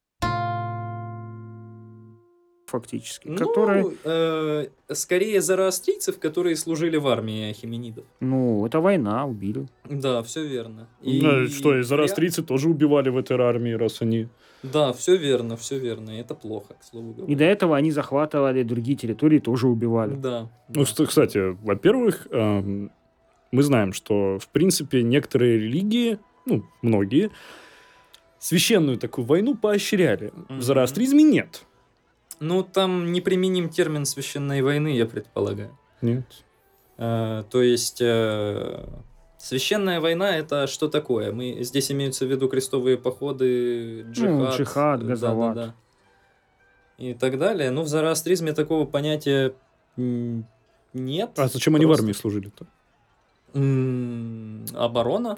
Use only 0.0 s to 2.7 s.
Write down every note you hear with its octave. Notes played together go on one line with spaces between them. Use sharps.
A2 C3 F4